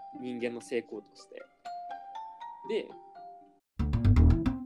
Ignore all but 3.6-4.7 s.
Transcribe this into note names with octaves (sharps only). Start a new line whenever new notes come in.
D2
A#2
G1
D#1
E3
C4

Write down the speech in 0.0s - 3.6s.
人間の成功として。で